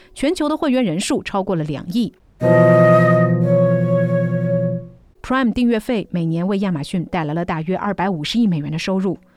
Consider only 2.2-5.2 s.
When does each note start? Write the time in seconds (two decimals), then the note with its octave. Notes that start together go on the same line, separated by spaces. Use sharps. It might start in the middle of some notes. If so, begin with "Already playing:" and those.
2.41 B2 E3 F3 D#5
3.42 C#5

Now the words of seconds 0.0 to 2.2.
全球的会员人数超过了两亿。